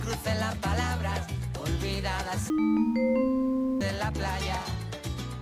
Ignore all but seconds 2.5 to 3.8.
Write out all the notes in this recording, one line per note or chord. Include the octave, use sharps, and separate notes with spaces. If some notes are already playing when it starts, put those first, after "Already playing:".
Already playing: D#4
A3
A#3
C5
C4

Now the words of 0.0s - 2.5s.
crucen las palabras olvidadas